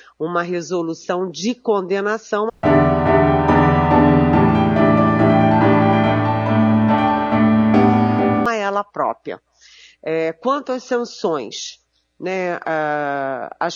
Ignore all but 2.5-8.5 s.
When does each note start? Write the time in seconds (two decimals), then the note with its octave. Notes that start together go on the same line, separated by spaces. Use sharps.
2.63 E2 D3 G3 B3 D4 E5
3.05 E2 D3 G3 B3 D4 E5
3.27 G5
3.48 E2 D3 G3 B3 D4 B5
3.91 E2 D3 G3 B3 D4 A5
4.33 A2 E3 G3 D4 A5
4.55 G5
4.76 A2 E3 G3 D4 E5
4.97 D5
5.19 A2 E3 G3 D4 E5
5.29 G5
5.40 G5
5.51 A5
5.61 A2 E3 G3 D4 B5
5.72 A5
5.82 G5
5.93 G5
6.04 A2 A3 D4 G5
6.25 A5
6.46 A2 A3 D4 B5
6.88 A2 A3 D4 A5
6.98 G5
7.07 A5
7.32 A2 A3 D4
7.74 A2 G3 B3 D4
8.17 A2 G3 B3 D4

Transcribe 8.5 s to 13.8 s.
a ela própria. É, quanto às sanções, né, as